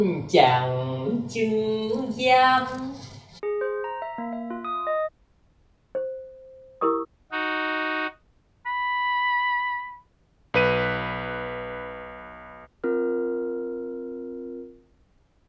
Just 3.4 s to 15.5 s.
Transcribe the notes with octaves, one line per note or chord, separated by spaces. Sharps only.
G#4
C5
A#5
E5
A#3
E5
F4
D#6
D#5
C5
E4 G4 A#4 C#6 D#6
D#4 F#4
B5
B1 B4 D#7
C4 F4 A#4 F6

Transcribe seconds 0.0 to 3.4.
chàng chưng giam.